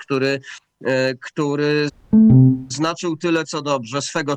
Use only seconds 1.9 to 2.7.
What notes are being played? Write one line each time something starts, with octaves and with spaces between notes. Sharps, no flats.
A3
C3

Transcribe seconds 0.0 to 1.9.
który e, który